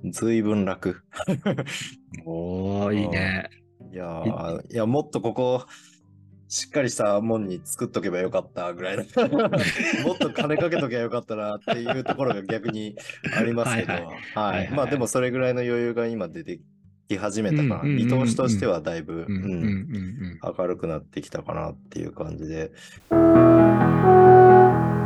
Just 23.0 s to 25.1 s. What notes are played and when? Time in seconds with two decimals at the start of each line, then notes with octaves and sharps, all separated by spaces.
23.12 E1 E4
23.35 B2
23.58 G#3
23.80 E2
24.03 E1 F#4
24.26 B2
24.49 G#3
24.72 E2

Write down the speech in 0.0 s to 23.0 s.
うん、随分楽。おー、いいね。いやーいや、もっとここ、しっかりしたもんに作っとけばよかったぐらいの。もっと金かけとけばよかったなっていうところが逆にありますけど。はいはいはいはいまあでもそれぐらいの余裕が今出てき始めたかな。うんうんうんうん見通しとしてはだいぶ、明るくなってきたかなっていう感じで。